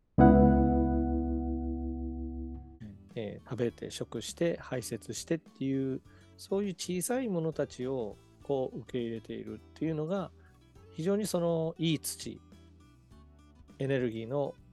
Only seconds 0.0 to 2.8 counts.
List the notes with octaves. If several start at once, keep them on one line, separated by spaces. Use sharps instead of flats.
C#2 B3 E4 F#5